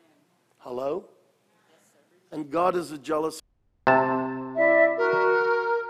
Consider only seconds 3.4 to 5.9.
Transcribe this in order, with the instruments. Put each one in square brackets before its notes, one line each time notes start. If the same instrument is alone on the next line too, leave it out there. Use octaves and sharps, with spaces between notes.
[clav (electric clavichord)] C3 A5
[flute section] E4 D5 E5
[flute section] F#4 [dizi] A#4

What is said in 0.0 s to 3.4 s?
Hello? And God is a jealous